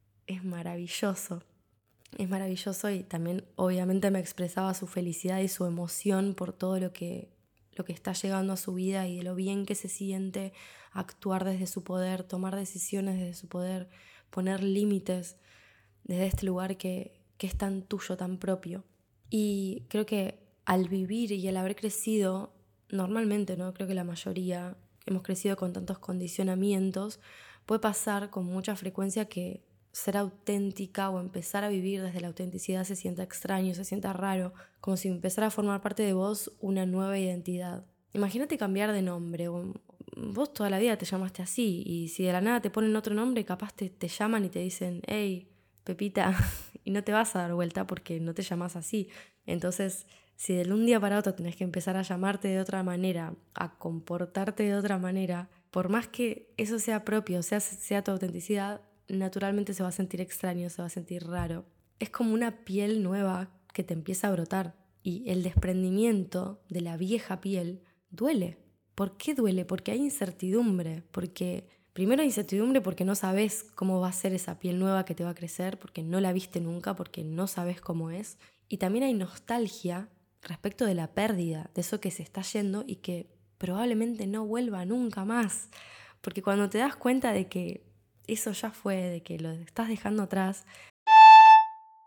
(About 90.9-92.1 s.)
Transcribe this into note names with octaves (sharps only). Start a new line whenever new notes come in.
A5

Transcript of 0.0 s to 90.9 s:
es maravilloso es maravilloso y también obviamente me expresaba su felicidad y su emoción por todo lo que, lo que está llegando a su vida y de lo bien que se siente actuar desde su poder, tomar decisiones desde su poder, poner límites desde este lugar que, que es tan tuyo, tan propio. Y creo que al vivir y al haber crecido, normalmente, ¿no? Creo que la mayoría hemos crecido con tantos condicionamientos, puede pasar con mucha frecuencia que ser auténtica o empezar a vivir desde la autenticidad se sienta extraño, se sienta raro, como si empezara a formar parte de vos una nueva identidad. Imagínate cambiar de nombre, vos toda la vida te llamaste así y si de la nada te ponen otro nombre, capaz te, te llaman y te dicen, hey, Pepita, y no te vas a dar vuelta porque no te llamas así. Entonces, si de un día para otro tenés que empezar a llamarte de otra manera, a comportarte de otra manera, por más que eso sea propio, sea, sea tu autenticidad, naturalmente se va a sentir extraño, se va a sentir raro. Es como una piel nueva que te empieza a brotar y el desprendimiento de la vieja piel duele. ¿Por qué duele? Porque hay incertidumbre, porque primero hay incertidumbre porque no sabes cómo va a ser esa piel nueva que te va a crecer, porque no la viste nunca, porque no sabes cómo es. Y también hay nostalgia respecto de la pérdida, de eso que se está yendo y que probablemente no vuelva nunca más. Porque cuando te das cuenta de que eso ya fue, de que lo estás dejando atrás,